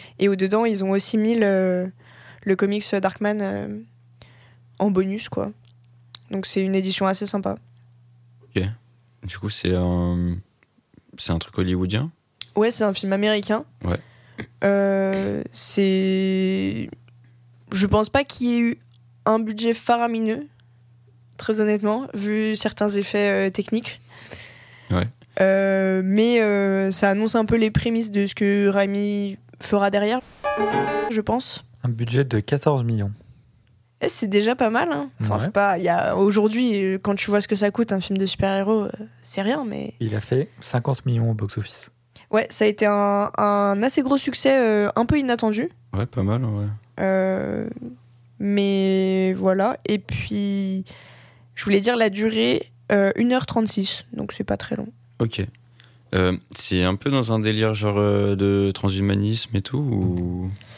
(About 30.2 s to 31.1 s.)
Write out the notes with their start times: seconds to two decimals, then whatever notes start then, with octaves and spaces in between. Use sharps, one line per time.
30.44 D5 G#5
30.57 A3 G#4
30.71 C#3 F#3 A#3
30.87 D4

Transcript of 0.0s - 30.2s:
Et au dedans, ils ont aussi mis le, le comics Darkman euh, en bonus, quoi. Donc c'est une édition assez sympa. Du coup, c'est un. C'est un truc hollywoodien? Ouais, c'est un film américain. Ouais. Euh, c'est. Je pense pas qu'il y ait eu un budget faramineux, très honnêtement, vu certains effets euh, techniques. Ouais. Euh, mais euh, ça annonce un peu les prémices de ce que Raimi fera derrière,